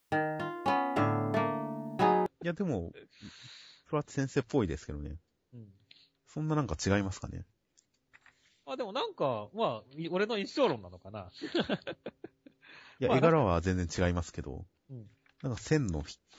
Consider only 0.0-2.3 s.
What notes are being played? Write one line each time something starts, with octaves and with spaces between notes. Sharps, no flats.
D#3
F4
B3 C#4
A2 D3 E5 F5
A3 A#3
F#3 B3 D#4 G#4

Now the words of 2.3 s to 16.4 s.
いや、でも、フラッチ先生っぽいですけどね。うん。そんななんか違いますかね？あ、でもなんか、まあ、い俺の印象論なのかな。いや、まあ絵柄は全然違いますけど、うん。なんか線のひ